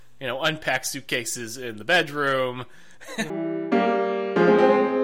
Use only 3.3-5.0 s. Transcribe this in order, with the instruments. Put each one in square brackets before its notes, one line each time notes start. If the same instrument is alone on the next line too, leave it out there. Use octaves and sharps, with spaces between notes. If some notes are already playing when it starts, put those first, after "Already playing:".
Already playing: [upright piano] E3 G3
G3 A#3
F3 G#3
G#3 C4
G#3 C4
G#3 C4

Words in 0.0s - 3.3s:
you know unpacked suitcases in the bedroom.